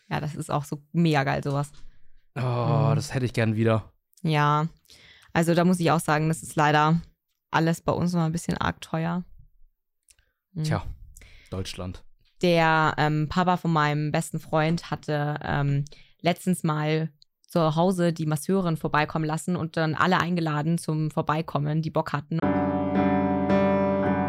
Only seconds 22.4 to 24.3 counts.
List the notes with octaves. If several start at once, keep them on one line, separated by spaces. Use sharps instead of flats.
F#2 D3 G3
F#2 D3 G3
F#2 D3 G3
F#2 D3 G3